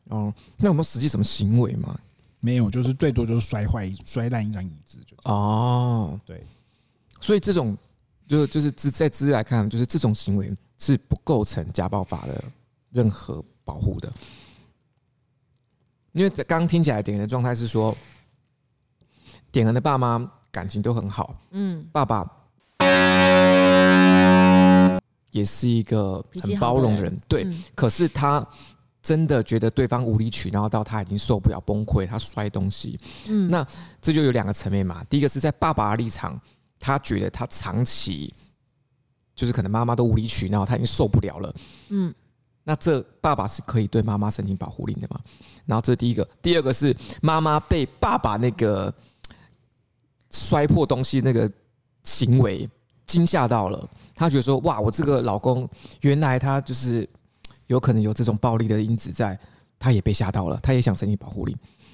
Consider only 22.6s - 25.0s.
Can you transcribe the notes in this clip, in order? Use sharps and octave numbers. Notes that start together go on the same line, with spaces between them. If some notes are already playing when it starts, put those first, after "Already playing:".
F#3 C#4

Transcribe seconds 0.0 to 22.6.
哦，那有没有实际什么行为吗？没有，就是最多就是摔坏、摔烂一张椅子就哦，对，所以这种就就是在资来看，就是这种行为是不构成家暴法的任何保护的，因为刚刚听起来点的状态是说，点人的爸妈感情都很好，嗯，爸爸